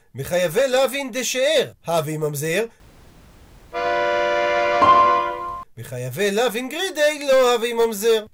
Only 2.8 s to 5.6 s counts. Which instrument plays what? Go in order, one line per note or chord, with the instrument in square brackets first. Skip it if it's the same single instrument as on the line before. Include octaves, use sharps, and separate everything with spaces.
[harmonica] F4 B4 D5
[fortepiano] C6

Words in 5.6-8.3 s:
מחייבי לוין גרידי לא הווי ממזר.